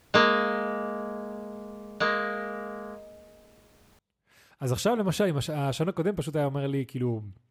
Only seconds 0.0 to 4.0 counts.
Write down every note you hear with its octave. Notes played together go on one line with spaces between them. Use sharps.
G#3 A#3
G#3 A#3